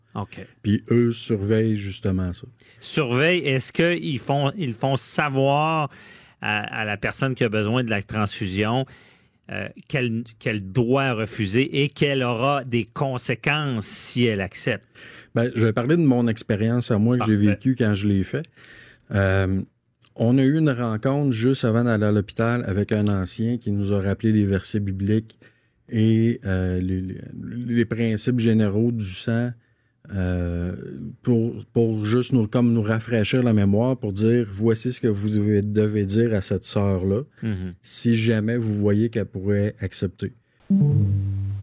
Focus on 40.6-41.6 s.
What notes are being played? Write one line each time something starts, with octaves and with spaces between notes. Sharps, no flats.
G3
D3
G#2
G2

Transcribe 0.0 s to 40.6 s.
OK. Puis eux surveillent justement ça. Surveille, est-ce qu'ils font, ils font savoir à, à, la personne qui a besoin de la transfusion euh, qu'elle, doit refuser et qu'elle aura des conséquences si elle accepte? Ben, je vais parler de mon expérience à moi que j'ai vécu quand je l'ai fait. Euh, on a eu une rencontre juste avant d'aller à l'hôpital avec un ancien qui nous a rappelé les versets bibliques et euh, les, principes généraux du sang euh, pour, pour juste nous, comme nous rafraîchir la mémoire, pour dire voici ce que vous devez, devez dire à cette sœur-là Mhm. si jamais vous voyez qu'elle pourrait accepter.